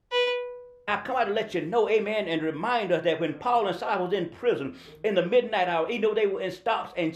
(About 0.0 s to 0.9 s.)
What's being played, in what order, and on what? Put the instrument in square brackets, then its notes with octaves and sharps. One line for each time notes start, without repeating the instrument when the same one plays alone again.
[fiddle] B4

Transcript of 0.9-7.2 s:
I come out to let you know, amen, and remind us that when Paul and Silas was in prison in the midnight hour, even though they were in stocks and